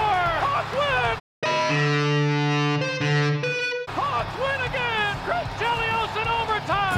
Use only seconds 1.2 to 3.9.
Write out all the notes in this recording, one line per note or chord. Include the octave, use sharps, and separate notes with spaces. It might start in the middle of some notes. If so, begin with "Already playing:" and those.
D#5 B5
D3
C5
D3
B4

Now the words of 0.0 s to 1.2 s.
Hawks win!